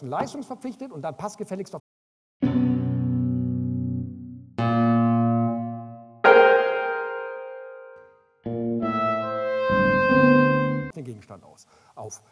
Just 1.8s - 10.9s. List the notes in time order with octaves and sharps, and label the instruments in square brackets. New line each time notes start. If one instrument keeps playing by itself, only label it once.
[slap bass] F#2 B2 B3 C#4
[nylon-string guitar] A#2
[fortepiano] G#4 A#4 C5 G5
[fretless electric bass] A#2
[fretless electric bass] A2 [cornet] E5
[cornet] C5
[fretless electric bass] D1 G1
D2 B3 C4